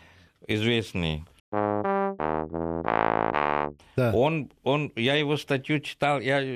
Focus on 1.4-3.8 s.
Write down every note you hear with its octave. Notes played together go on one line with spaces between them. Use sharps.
G#2
G3
D#2
E2
A1
D2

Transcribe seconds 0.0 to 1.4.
Известный,